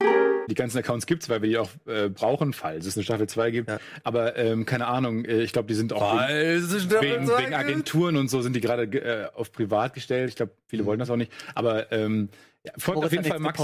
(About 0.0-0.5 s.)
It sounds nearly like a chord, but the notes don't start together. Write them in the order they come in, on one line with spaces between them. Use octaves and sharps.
G4 G#4 A#4 C#4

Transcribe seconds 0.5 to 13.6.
Die ganzen Accounts gibt's, weil wir die auch äh, brauchen, falls es eine Staffel 2 gibt. Ja. Aber ähm, keine Ahnung, äh, ich glaube, die sind auch wegen, wegen, wegen Agenturen und so sind die gerade äh, auf privat gestellt. Ich glaube, viele wollen das auch nicht. Aber ähm, ja, folgt auf jeden Fall Maxi.